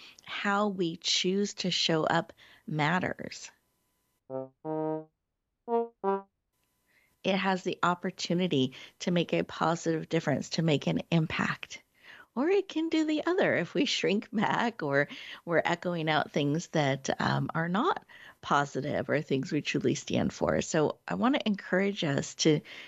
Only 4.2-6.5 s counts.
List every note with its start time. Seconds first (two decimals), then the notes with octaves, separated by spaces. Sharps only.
4.30 C3
4.65 D#3
5.69 A#3
6.04 G3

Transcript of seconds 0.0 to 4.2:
how we choose to show up matters